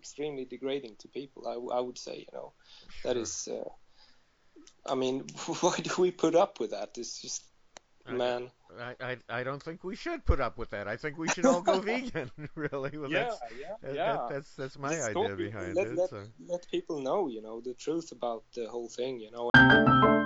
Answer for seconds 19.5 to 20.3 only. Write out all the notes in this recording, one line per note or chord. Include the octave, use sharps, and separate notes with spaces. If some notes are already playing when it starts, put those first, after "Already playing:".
C3 G6
A3 D4 G6
C3 E6
A3 D4 C6